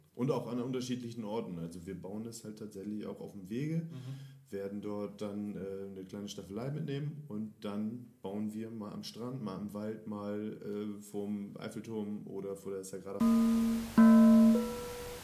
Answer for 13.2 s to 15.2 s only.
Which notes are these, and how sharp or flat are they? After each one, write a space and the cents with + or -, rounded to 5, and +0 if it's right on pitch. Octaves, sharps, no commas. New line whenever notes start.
A#3 -35
A3 +40
B4 -25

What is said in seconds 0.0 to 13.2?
Und auch an unterschiedlichen Orten. Also wir bauen es halt tatsächlich auch auf dem Wege, werden dort dann äh, eine kleine Staffelei mitnehmen und dann bauen wir mal am Strand, mal im Wald, mal äh, vorm Eiffelturm oder vor der Sagrada